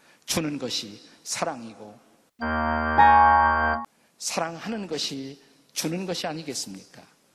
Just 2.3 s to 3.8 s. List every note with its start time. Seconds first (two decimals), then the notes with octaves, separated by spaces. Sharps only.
2.41 D#2 A#3 G6
2.98 G#5 A#5 C#6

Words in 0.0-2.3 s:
주는 것이 사랑이고